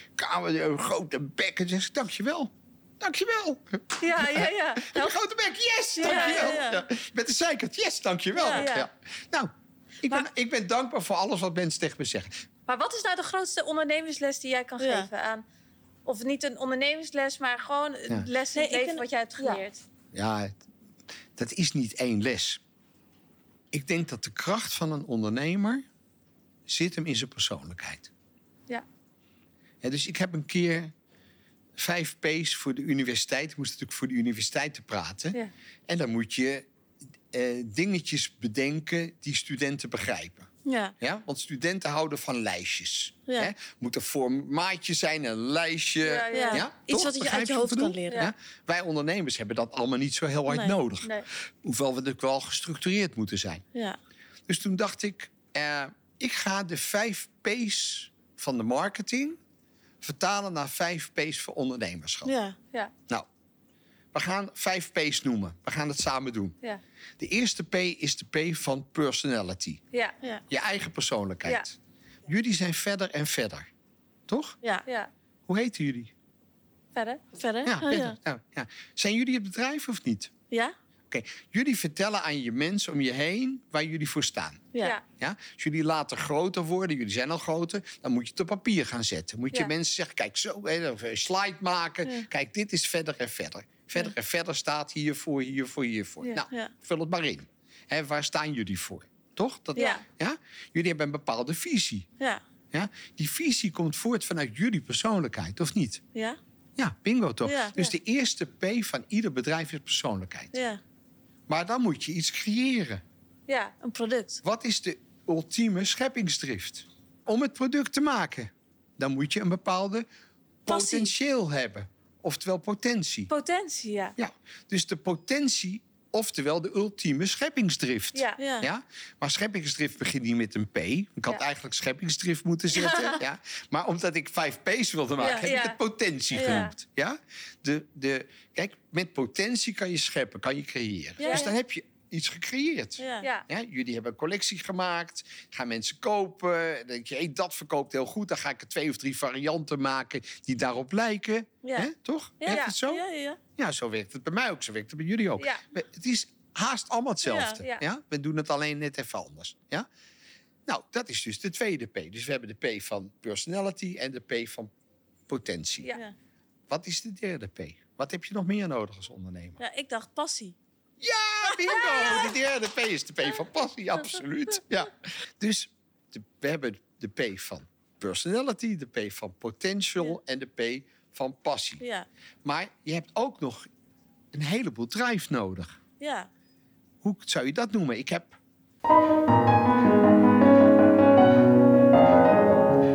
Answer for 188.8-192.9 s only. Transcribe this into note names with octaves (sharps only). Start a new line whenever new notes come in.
A#5
D#4 B5
D#4
A#2 A#5
A#2 G#5
B3
G#3
G#2
B3
C#4
G#2
G#2
C#4
B2 F#5
B2
C#4
C#4
F2 F5
F2 B4
D#5
G#3 C#5
F2 C#5
C#3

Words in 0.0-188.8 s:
kamer, een grote bek. Dan zeg ik, dankjewel. Dankjewel. Ja, ja, ja. Heb je een grote bek? Yes, Ja, dankjewel. ja, ja. Met de zeikert? Yes, dankjewel. Ja, Ja, ja. Nou, ik ben, ik ben dankbaar voor alles wat mensen tegen me zeggen. Maar wat is nou de grootste ondernemersles die jij kan Ja. geven aan... Of niet een ondernemersles, maar gewoon een Ja. les in het leven wat jij hebt geleerd. Ja, dat is niet één les. Ik denk dat de kracht van een ondernemer... zit hem in zijn persoonlijkheid. Ja. Ja, dus ik heb een keer vijf P's voor de universiteit. Ik moest natuurlijk voor de universiteit te praten. Ja. En dan moet je eh, dingetjes bedenken die studenten begrijpen. Ja. Ja? Want studenten houden van lijstjes. Ja. Hè? Moet een formaatje zijn, een lijstje. Ja, ja. Iets wat je Begrijp uit je hoofd kan leren. Wij ondernemers hebben dat allemaal niet zo heel hard Nee. nodig. Nee. Hoewel we natuurlijk wel gestructureerd moeten zijn. Ja. Dus toen dacht ik, eh, ik ga de vijf P's van de marketing vertalen naar vijf P's voor ondernemerschap. Ja. Ja. Nou, we gaan vijf P's noemen. We gaan het samen doen. Ja. De eerste P is de P van personality. Ja. Ja. Je eigen persoonlijkheid. Jullie zijn verder en verder. Toch? Ja. Ja. Hoe heten jullie? Verder? Verder? Ja, Oh, verder. ja. Ja, ja. Zijn jullie het bedrijf of niet? Ja? Oké, jullie vertellen aan je mensen om je heen waar jullie voor staan. Ja. Ja. Als jullie later groter worden, jullie zijn al groter, dan moet je het op papier gaan zetten. Moet je Ja. mensen zeggen: kijk, zo, een slide maken. Ja. Kijk, dit is verder en verder. Verder en verder staat hiervoor, hiervoor, hiervoor. Nou, vul het maar in. Hè, waar staan jullie voor? Toch? Dat, Ja. Ja? Jullie hebben een bepaalde visie. Ja. Ja? Die visie komt voort vanuit jullie persoonlijkheid, of niet? Ja. Ja, bingo toch? Ja. dus Ja. de eerste P van ieder bedrijf is persoonlijkheid. Ja. Maar dan moet je iets creëren. Ja. Een product. Wat is de ultieme scheppingsdrift? Om het product te maken, dan moet je een bepaalde Passie. potentieel hebben. Oftewel potentie. Potentie, ja. Ja, dus de potentie, oftewel de ultieme scheppingsdrift. Ja. Ja. Ja? Maar scheppingsdrift begint niet met een P. Ik had Ja. eigenlijk scheppingsdrift moeten zetten. Ja. Maar omdat ik vijf P's wilde maken, Ja, heb ja. ik het potentie genoemd. Ja? De, de, kijk, met potentie kan je scheppen, kan je creëren. Ja, dus dan heb je iets gecreëerd. Ja. Ja. Ja, jullie hebben een collectie gemaakt. Gaan mensen kopen. Dan denk je, hey, dat verkoopt heel goed. Dan ga ik er twee of drie varianten maken die daarop lijken. Ja. Hè, toch? Ja. Werkt het zo? Ja, ja, ja. Ja, zo werkt het bij mij ook. Zo werkt het bij jullie ook. Het is haast allemaal hetzelfde. Ja, Ja, ja. We doen het alleen net even anders. Ja? Nou, dat is dus de tweede P. Dus we hebben de P van personality en de P van potentie. Ja. Ja. Wat is de derde P? Wat heb je nog meer nodig als ondernemer? Ja, ik dacht passie. Ja, bingo! De, P is de P van passie, absoluut. Ja. Dus de, we hebben de P van personality, de P van potential en de P van passie. Ja. Maar je hebt ook nog een heleboel drive nodig. Ja. Hoe zou je dat noemen? Ik heb